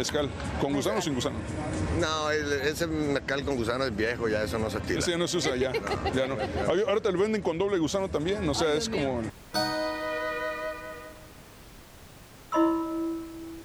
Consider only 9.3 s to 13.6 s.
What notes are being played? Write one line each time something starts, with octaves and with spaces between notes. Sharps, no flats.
D#4 B4 D#5 F#5
E4 C#5 D#5 B5 C6 E6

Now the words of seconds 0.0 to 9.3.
Mezcal. ¿Con gusano o sin gusano? No, el- ese mezcal con gusano es viejo, ya eso no se estila. Ese ya no se usa ya. ya no. Ahora ahora te lo venden con doble gusano también, o sea, es como...